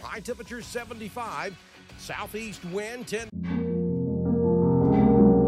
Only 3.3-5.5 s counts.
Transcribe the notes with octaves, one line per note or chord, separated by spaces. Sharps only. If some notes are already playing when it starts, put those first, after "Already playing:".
F2
A#3
F3
C3
F2
A#3
F3
C3
C#2
A#3
F#3